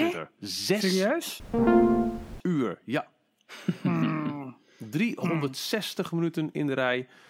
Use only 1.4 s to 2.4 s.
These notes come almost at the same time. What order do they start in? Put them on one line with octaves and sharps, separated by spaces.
A#3 C3 A3 F4